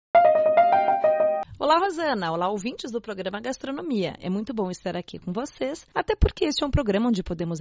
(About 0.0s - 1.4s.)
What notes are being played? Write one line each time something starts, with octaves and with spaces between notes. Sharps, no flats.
F5
D#5
D#5
D#5
F5
G5
G5
D#5
D#5